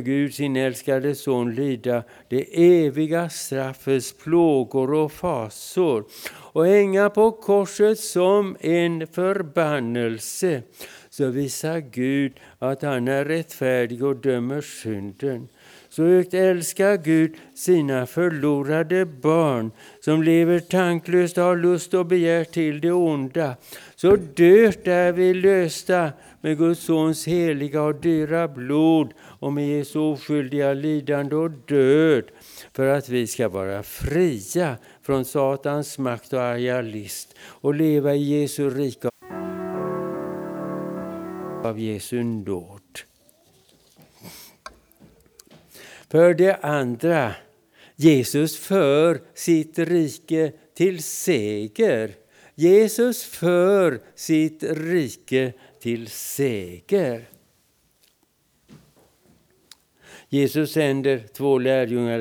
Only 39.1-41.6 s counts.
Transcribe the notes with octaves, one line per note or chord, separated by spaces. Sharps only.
F#4
F#2 E4
E4
F#4
D3 F#3 A3 C4
E4
F#2 D4
E4
D3 F#3 A3 C4
D4
F#2 E4
E4
F#4
D3 A3 C4